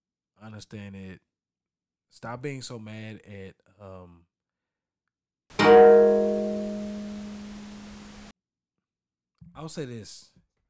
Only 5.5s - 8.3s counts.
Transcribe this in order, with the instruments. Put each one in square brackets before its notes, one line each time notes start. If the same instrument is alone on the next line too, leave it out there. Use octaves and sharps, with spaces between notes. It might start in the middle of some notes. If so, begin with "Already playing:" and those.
[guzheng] G#3 D#4 E4 F#4 A#4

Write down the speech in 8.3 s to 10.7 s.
I would say this: